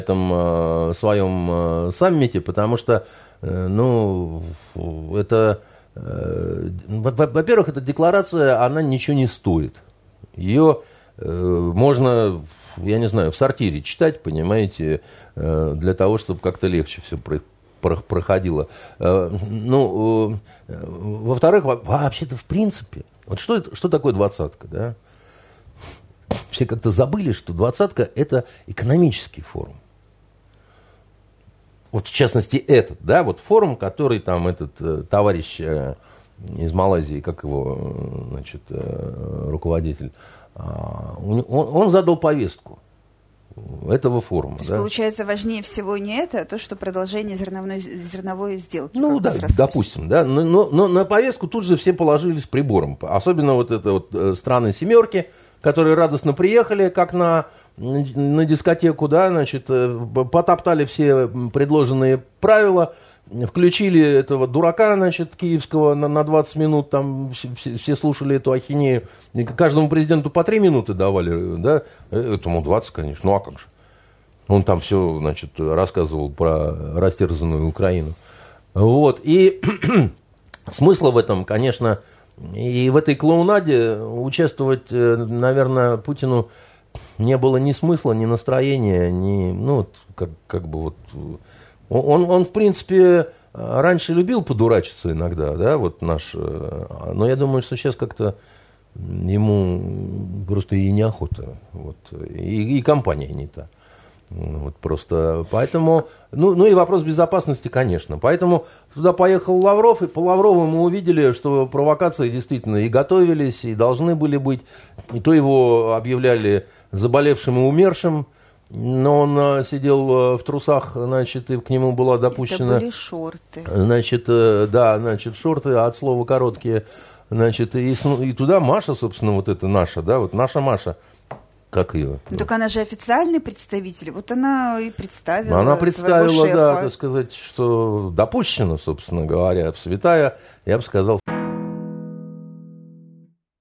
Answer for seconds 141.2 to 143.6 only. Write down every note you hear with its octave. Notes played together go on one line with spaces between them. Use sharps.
E3 G#3 B3 D#4